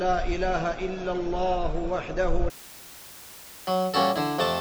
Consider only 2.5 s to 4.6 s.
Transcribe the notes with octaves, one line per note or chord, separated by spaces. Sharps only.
F#3
A#2 G3 C#4 F#4 A4
D3 E4
F2 C3 A3 A5 D6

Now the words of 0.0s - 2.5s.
لا إله إلا الله وحده